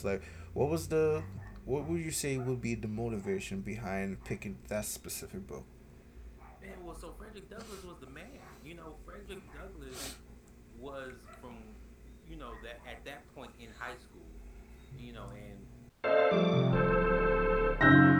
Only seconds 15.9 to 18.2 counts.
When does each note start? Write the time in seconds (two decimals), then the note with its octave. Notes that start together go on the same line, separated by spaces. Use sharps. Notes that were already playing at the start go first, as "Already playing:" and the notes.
16.04 A4 C5 D5 D#5 F5
16.31 F3 G3 A3 D6
16.53 C3
16.73 D1 A4 C5
17.81 F#2 C#3 D#4 F4 E6 F#6 G6 A#6